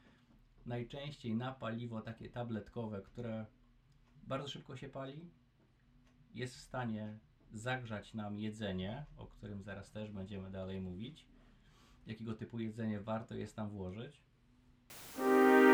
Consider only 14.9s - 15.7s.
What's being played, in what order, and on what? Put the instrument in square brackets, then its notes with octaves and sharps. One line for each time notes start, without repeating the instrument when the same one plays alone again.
[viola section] C4 D#4 G4 A#4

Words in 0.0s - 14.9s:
najczęściej na paliwo takie tabletkowe, które bardzo szybko się pali, jest w stanie zagrzać nam jedzenie, o którym zaraz też będziemy dalej mówić, jakiego typu jedzenie warto jest tam włożyć.